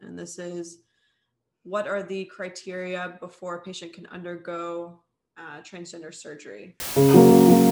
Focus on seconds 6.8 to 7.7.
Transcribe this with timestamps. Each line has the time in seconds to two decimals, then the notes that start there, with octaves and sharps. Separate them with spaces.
6.96 C#3
7.14 F#3 A#3
7.30 C#3
7.48 F#3 A#3